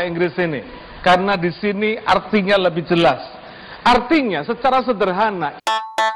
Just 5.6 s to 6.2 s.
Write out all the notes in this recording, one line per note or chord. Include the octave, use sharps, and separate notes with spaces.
A3
A3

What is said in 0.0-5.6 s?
Inggris ini karena di sini artinya lebih jelas. Artinya secara sederhana